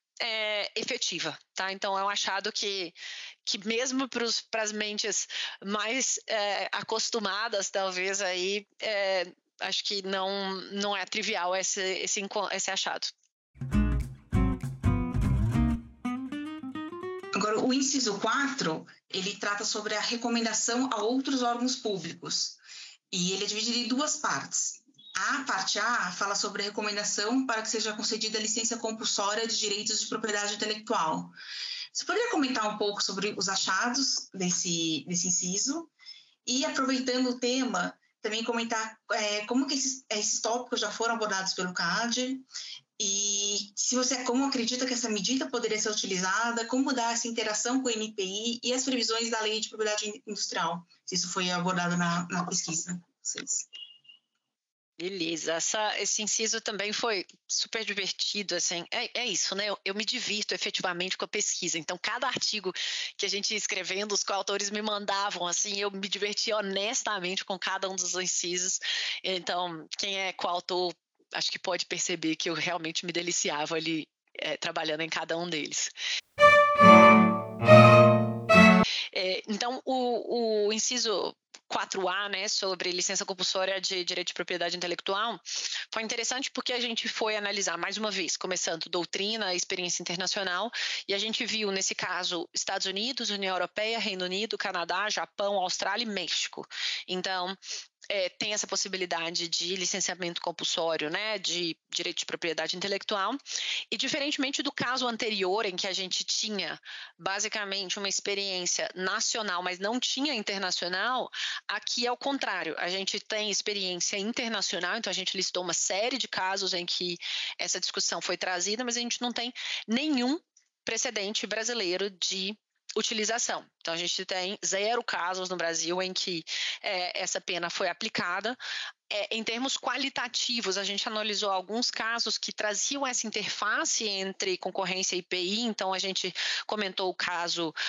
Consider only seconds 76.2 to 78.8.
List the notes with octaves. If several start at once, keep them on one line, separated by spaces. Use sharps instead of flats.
D5
A2 F#3 A3 D5
A#2 F#3 A3 D#5
F#3 A3 E5